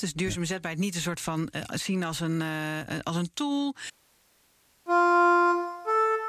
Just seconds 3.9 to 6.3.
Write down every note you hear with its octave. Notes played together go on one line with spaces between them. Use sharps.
F4
A4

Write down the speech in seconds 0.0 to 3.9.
Dus duurzame zetbaarheid niet een soort van zien als een, als een tool.